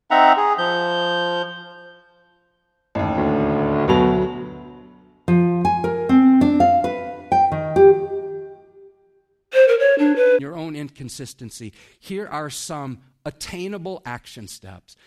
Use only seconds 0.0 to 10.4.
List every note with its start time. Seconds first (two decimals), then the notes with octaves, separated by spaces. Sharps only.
0.11 C4 D#4 E5 F#5 A#5
0.37 G#4
0.58 F3 G6
2.95 A1 D#2
3.17 D2
3.88 D2 B2 F#3 F7
5.28 F3
5.65 G#5
5.84 A#4
6.09 C4
6.41 D4
6.60 F5
6.84 B4
7.32 G5
7.52 D#3
7.76 G4
9.54 C5
9.68 A#4
9.80 C#5
9.99 D4
10.16 B4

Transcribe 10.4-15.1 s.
your own inconsistency, here are some attainable action steps.